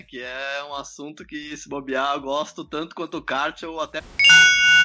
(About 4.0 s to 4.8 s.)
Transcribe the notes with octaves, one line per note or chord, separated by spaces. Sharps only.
C#7
F7
F#6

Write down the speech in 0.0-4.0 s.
Que é um assunto que, se bobear, eu gosto tanto quanto o kart ou até